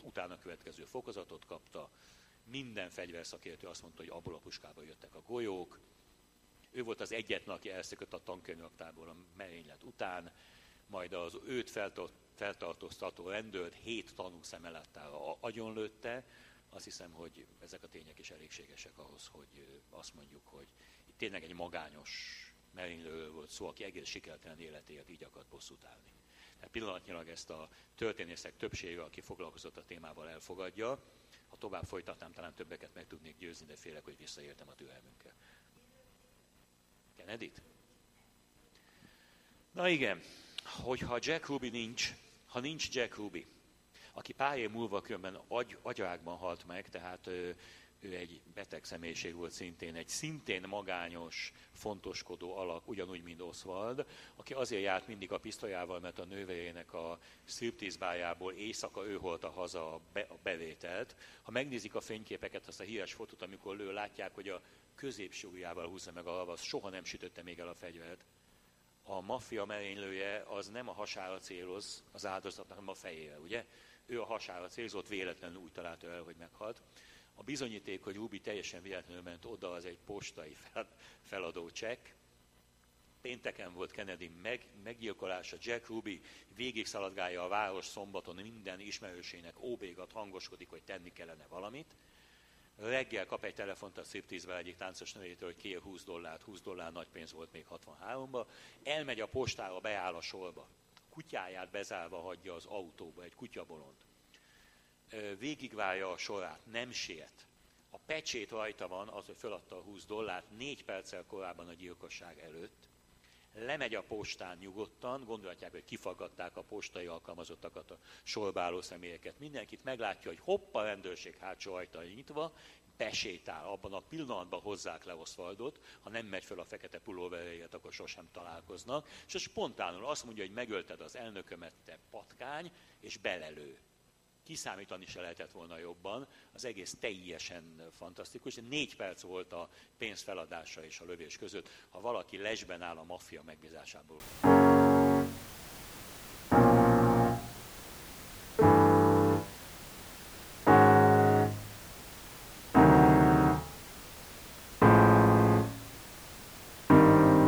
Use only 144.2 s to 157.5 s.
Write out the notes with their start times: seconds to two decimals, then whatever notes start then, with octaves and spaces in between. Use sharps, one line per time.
144.44 F#2 C#3 F#3 A#3 C#4
146.52 B1 A#2 F3 A#3 C#4
148.59 G2 E3 A3
150.67 G#2 D#3 G#3 C#4 F#4
152.74 D2 C3 D#3 F#3
154.82 A1 A2 F3 G#3
156.90 G#1 G2 D#3 G3 C4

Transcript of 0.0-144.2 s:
utána következő fokozatot kapta. Minden fegyverszakértő azt mondta, hogy abból a puskából jöttek a golyók. Ő volt az egyetlen, aki elszökött a tankönyvaktából a merénylet után, majd az őt feltartóztató rendőrt hét tanú szemelettára agyonlőtte. Azt hiszem, hogy ezek a tények is elégségesek ahhoz, hogy azt mondjuk, hogy itt tényleg egy magányos merénylőről volt szó, aki egész sikertelen életéért így akart bosszút állni. Tehát pillanatnyilag ezt a történészek többsége, aki foglalkozott a témával, elfogadja. Ha tovább folytatnám, talán többeket meg tudnék győzni, de félek, hogy visszaértem a türelmünkkel. kennedy? Na igen, hogyha Jack Ruby nincs, ha nincs Jack Ruby, aki pár év múlva különben agy, agyákban halt meg, tehát ő, egy beteg személyiség volt szintén, egy szintén magányos, fontoskodó alak, ugyanúgy, mint Oswald, aki azért járt mindig a pisztolyával, mert a nővérének a striptease éjszaka ő a haza a, be, a bevételt. Ha megnézik a fényképeket, azt a híres fotót, amikor lő, látják, hogy a középsúlyával húzza meg a lavasz, soha nem sütötte még el a fegyvert a maffia merénylője az nem a hasára céloz az áldozatnak, hanem a fejére, ugye? Ő a hasára célzott, véletlenül úgy találta el, hogy meghalt. A bizonyíték, hogy Ruby teljesen véletlenül ment oda, az egy postai feladó csekk. Pénteken volt Kennedy meg, meggyilkolása, Jack Ruby végig szaladgálja a város szombaton, minden ismerősének óbégat hangoskodik, hogy tenni kellene valamit reggel kap egy telefont a striptease egyik táncos nőjétől, hogy kér 20 dollárt, 20 dollár nagy pénz volt még 63-ba, elmegy a postára, beáll a sorba. Kutyáját bezárva hagyja az autóba, egy kutyabolond. Végigvárja a sorát, nem siet. A pecsét rajta van, az, hogy feladta a 20 dollárt négy perccel korábban a gyilkosság előtt, lemegy a postán nyugodtan, gondolhatják, hogy kifaggatták a postai alkalmazottakat, a sorbáló személyeket, mindenkit meglátja, hogy hoppa, rendőrség hátsó ajta nyitva, besétál, abban a pillanatban hozzák le Oswaldot, ha nem megy fel a fekete pulóveréjét, akkor sosem találkoznak, és spontánul azt mondja, hogy megölted az elnökömet, te patkány, és belelő kiszámítani se lehetett volna jobban, az egész teljesen fantasztikus. Négy perc volt a pénz feladása és a lövés között. Ha valaki lesben áll a maffia megbízásából,